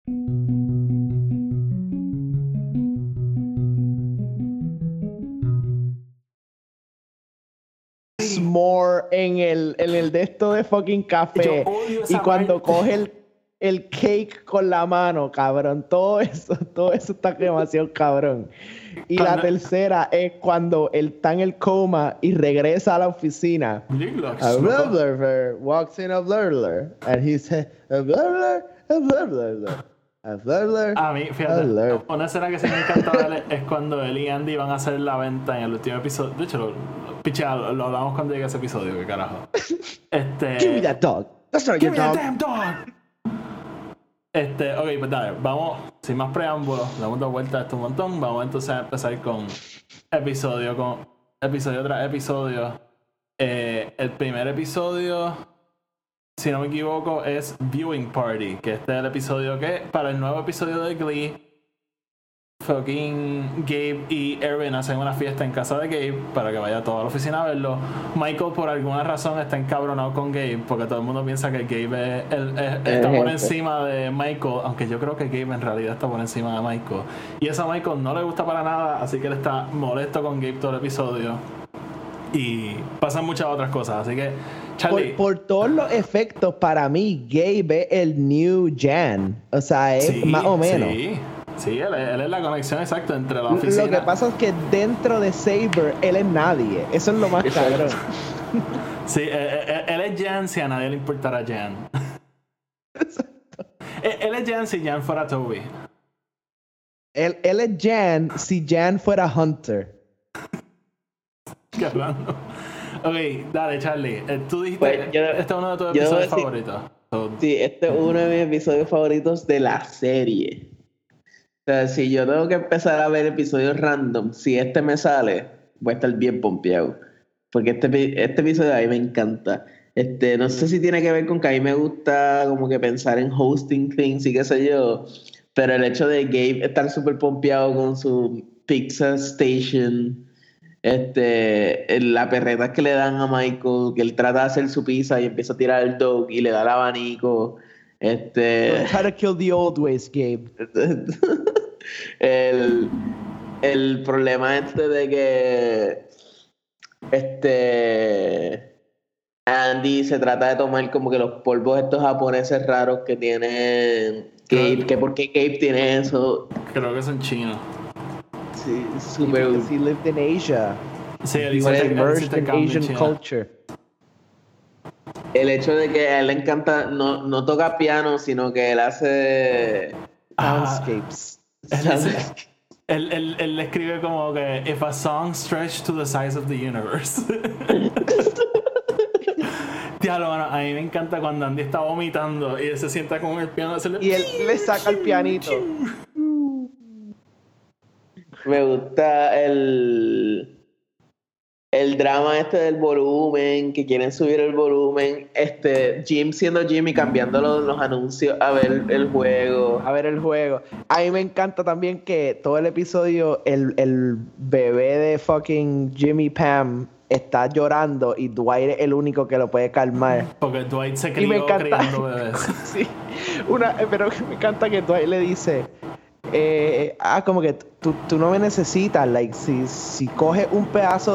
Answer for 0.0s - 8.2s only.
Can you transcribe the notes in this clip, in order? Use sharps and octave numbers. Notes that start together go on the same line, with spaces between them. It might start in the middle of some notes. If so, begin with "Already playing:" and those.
B3
B2
B3
B2
B3
B2
B3
B2
F#3
C#4
C#3
C#3
G#3
B3
B2
B2
B3
B2
B3
B2
G#3
B3
E3
E3
G#3
C#4
B2
B2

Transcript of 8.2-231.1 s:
s'more en el, en el de esto de fucking café. Y cuando coge el, el cake con la mano, cabrón. Todo eso, todo eso está demasiado cabrón. Y la tercera es cuando él está en el coma y regresa a la oficina. A blah, walks in a blur, blur, and he says, a blur, blur, a blur, blur, blur, a blur, blur, A mí, fíjate, blur. una escena que sí me encanta él es cuando él y Andy van a hacer la venta en el último episodio. De hecho, lo, lo- lo, hablamos cuando llegue ese episodio, que carajo. Este. Give me that dog. That's not Give your me that damn dog. Este, ok, pues dale, vamos, sin más preámbulos, le hemos dado vuelta a esto un montón. Vamos entonces a empezar con episodio, con episodio tras episodio. Eh, el primer episodio, si no me equivoco, es Viewing Party, que este es el episodio que, para el nuevo episodio de Glee, fucking Gabe y Erwin hacen una fiesta en casa de Gabe para que vaya toda la oficina a verlo. Michael por alguna razón está encabronado con Gabe porque todo el mundo piensa que Gabe es- él- es- está por encima de Michael, aunque yo creo que Gabe en realidad está por encima de Michael. Y eso a Michael no le gusta para nada, así que él está molesto con Gabe todo el episodio. Y pasan muchas otras cosas, así que Charlie, Por, por todos los efectos, para mí, Gabe es el new Jan. O sea, es sí, más o menos. Sí, sí él, es- él es la conexión exacta entre la Lo oficina. que pasa es que dentro de Saber, él es nadie. Eso es lo más Exacto. cabrón. Sí, eh, eh, él es Jan si a nadie le importara Jan. Eh, él es Jan si Jan fuera Toby. Él, él es Jan si Jan fuera Hunter. Qué hablando. Ok, dale, Charlie. Eh, tú dijiste Pues, yo- este es uno de tus episodios decir- favoritos. So, Sí, este es uno de mis episodios favoritos de la serie. Sea, si yo tengo que empezar a ver episodios random, si este me sale, voy a estar bien pompeado. Porque este, este episodio a mí me encanta. Este, no sé si tiene que ver con que a mí me gusta como que pensar en hosting things y qué sé yo. Pero el hecho de Gabe estar súper pompeado con su pizza station, este, la perreta que le dan a Michael, que él trata de hacer su pizza y empieza a tirar el dog y le da el abanico. Este, How to kill the old ways, Gabe. el, el problema este de que este Andy se trata de tomar como que los polvos estos japoneses raros que tiene Gabe, que por qué Gabe tiene eso, creo que son chinos. sí, súper Because he lived in Asia. Sí, él He hizo immersed in Asian China. culture. el hecho de que a él le encanta no, no toca piano, sino que él hace Ah, Soundscapes. Él, él- él le escribe como que If a song stretched to the size of the universe. Diablo, mano, a mí me encanta cuando Andy está vomitando y él se sienta con el piano Y él le saca el pianito. Me gusta el el drama este del volumen, que quieren subir el volumen, este Jim siendo Jim y cambiando los, los anuncios a ver el juego. a ver el juego. A mí me encanta también que todo el episodio, el, el bebé de fucking Jimmy Pam está llorando y Dwight es el único que lo puede calmar. Porque Dwight se Y crió me encanta. criando bebés. Sí, una, pero me encanta que Dwight le dice, eh, ah, como que tú, tú no me necesitas, like, si, si coges un pedazo